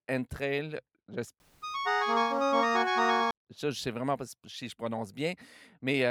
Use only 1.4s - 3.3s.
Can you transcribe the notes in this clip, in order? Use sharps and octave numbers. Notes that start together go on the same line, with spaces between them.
D#6
C#6
G#4 F#5 A#5
G#5 C#6
A#3
G#5 C#6
C#4
D#6
A#3 C#6
A#5 D#6
F#4 G#5 C#6
G#5 C#6
A#3 A#5 D#6
G#5 C#6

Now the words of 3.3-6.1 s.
ça, je sais vraiment pas si je prononce bien, mais